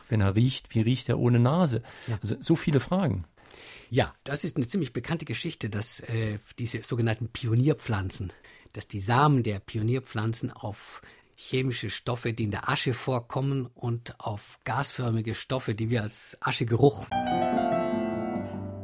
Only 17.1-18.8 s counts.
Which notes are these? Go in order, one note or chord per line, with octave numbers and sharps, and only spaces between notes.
B1 G5
F#5
F3
E5
A3 F5
F3 E5
A2
B1
G2
G2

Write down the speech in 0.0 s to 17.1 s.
Wenn er riecht, wie riecht er ohne Nase? Ja. Also, so viele Fragen. Ja, das ist eine ziemlich bekannte Geschichte, dass äh, diese sogenannten Pionierpflanzen, dass die Samen der Pionierpflanzen auf chemische Stoffe, die in der Asche vorkommen und auf gasförmige Stoffe, die wir als Aschegeruch